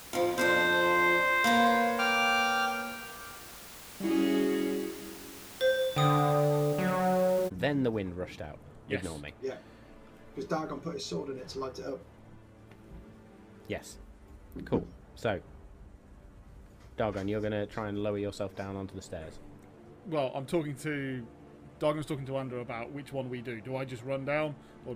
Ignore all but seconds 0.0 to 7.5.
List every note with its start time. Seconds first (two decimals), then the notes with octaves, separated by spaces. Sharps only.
0.13 F2 F3
0.38 F2 F3 D4 C5
1.44 A#3 B4 C#5
1.99 G5 D6 F6
4.00 G3 C#4 E4 F#4 G#4
5.61 C5
5.96 D3 G5 D#6
6.78 F#3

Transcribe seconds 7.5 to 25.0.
Then the wind rushed out. Yes. Ignore me. Yeah. Because Dargon put his sword in it to light it up. Yes. Cool. So, Dargon, you're gonna try and lower yourself down onto the stairs. Well, I'm talking to. Dargon's talking to Ander about which one we do. Do I just run down, or